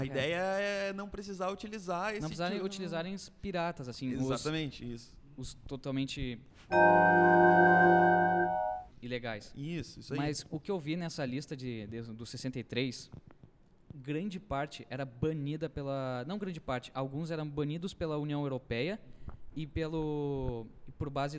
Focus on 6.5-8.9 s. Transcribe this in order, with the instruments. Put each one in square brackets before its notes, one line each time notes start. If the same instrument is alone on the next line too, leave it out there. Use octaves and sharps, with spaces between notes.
[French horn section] G2 F3 [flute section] F4 G6 [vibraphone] D#5 G#5 A#5 [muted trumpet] F#5